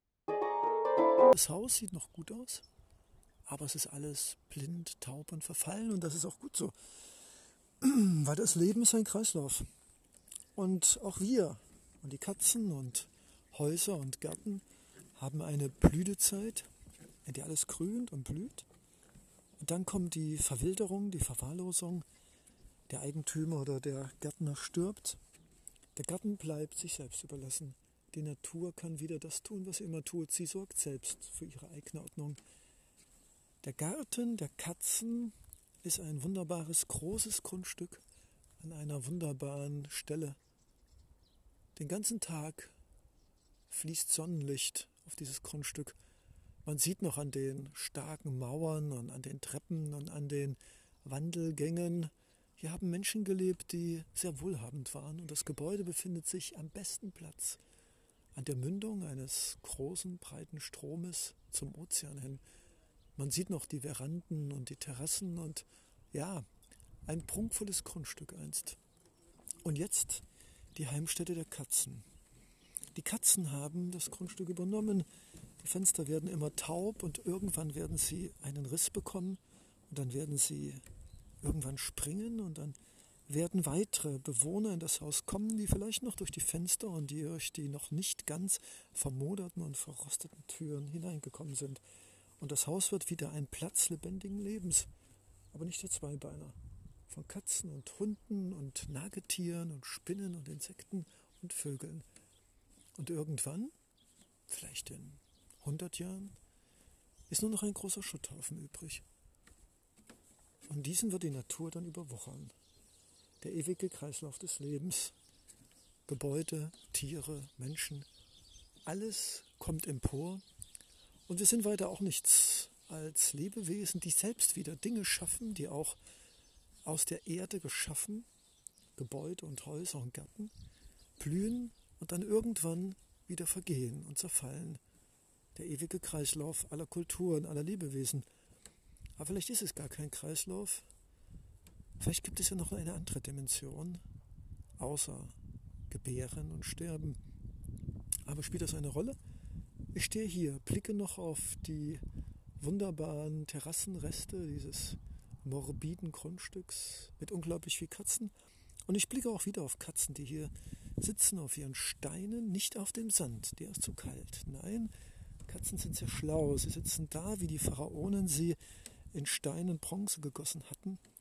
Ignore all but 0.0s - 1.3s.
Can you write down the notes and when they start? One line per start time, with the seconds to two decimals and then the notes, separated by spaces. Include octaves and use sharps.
0.28 G#4 D5 D#5
0.41 D#5 A#5 C#6 D6
0.63 A4 A#4
0.85 C5 D5 B5 C6
0.97 D4 E4 F5
1.18 F3 G#3 B3 C4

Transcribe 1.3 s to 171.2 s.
Das Haus sieht noch gut aus, aber es ist alles blind, taub und verfallen und das ist auch gut so. Weil das Leben ist ein Kreislauf. Und auch wir und die Katzen und Häuser und Gärten haben eine Blütezeit, in der alles grünt und blüht. Und dann kommt die Verwilderung, die Verwahrlosung. Der Eigentümer oder der Gärtner stirbt. Der Garten bleibt sich selbst überlassen. Die Natur kann wieder das tun, was sie immer tut. Sie sorgt selbst für ihre eigene Ordnung. Der Garten der Katzen ist ein wunderbares, großes Grundstück an einer wunderbaren Stelle. Den ganzen Tag fließt Sonnenlicht auf dieses Grundstück. Man sieht noch an den starken Mauern und an den Treppen und an den Wandelgängen, hier haben Menschen gelebt, die sehr wohlhabend waren und das Gebäude befindet sich am besten Platz an der Mündung eines großen, breiten Stromes zum Ozean hin. Man sieht noch die Veranden und die Terrassen und ja, ein prunkvolles Grundstück einst. Und jetzt die Heimstätte der Katzen. Die Katzen haben das Grundstück übernommen. Die Fenster werden immer taub und irgendwann werden sie einen Riss bekommen und dann werden sie irgendwann springen und dann werden weitere Bewohner in das Haus kommen, die vielleicht noch durch die Fenster und die durch die noch nicht ganz vermoderten und verrosteten Türen hineingekommen sind. Und das Haus wird wieder ein Platz lebendigen Lebens, aber nicht der Zweibeiner. Von Katzen und Hunden und Nagetieren und Spinnen und Insekten und Vögeln. Und irgendwann, vielleicht in 100 Jahren, ist nur noch ein großer Schutthaufen übrig. Und diesen wird die Natur dann überwuchern. Der ewige Kreislauf des Lebens. Gebäude, Tiere, Menschen, alles kommt empor. Und wir sind weiter auch nichts als Lebewesen, die selbst wieder Dinge schaffen, die auch aus der Erde geschaffen, Gebäude und Häuser und Gärten, blühen und dann irgendwann wieder vergehen und zerfallen. Der ewige Kreislauf aller Kulturen, aller Lebewesen. Aber vielleicht ist es gar kein Kreislauf. Vielleicht gibt es ja noch eine andere Dimension, außer Gebären und Sterben. Aber spielt das eine Rolle? Ich stehe hier, blicke noch auf die wunderbaren Terrassenreste dieses morbiden Grundstücks mit unglaublich viel Katzen. Und ich blicke auch wieder auf Katzen, die hier sitzen auf ihren Steinen, nicht auf dem Sand, der ist zu kalt. Nein, Katzen sind sehr schlau. Sie sitzen da, wie die Pharaonen sie in Stein und Bronze gegossen hatten,